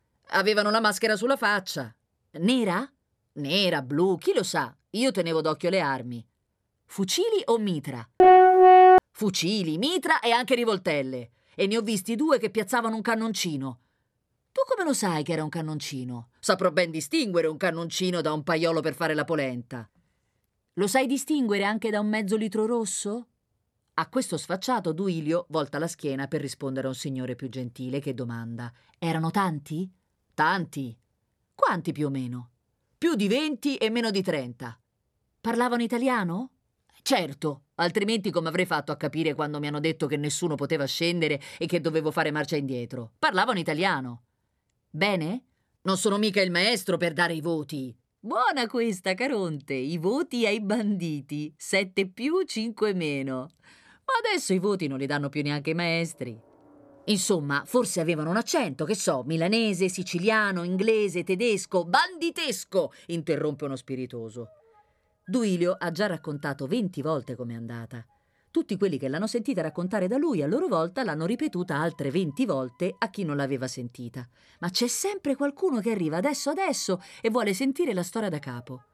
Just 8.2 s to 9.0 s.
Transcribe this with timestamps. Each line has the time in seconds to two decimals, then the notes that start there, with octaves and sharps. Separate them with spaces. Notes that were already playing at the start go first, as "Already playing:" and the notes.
Already playing: F#4
8.57 F#4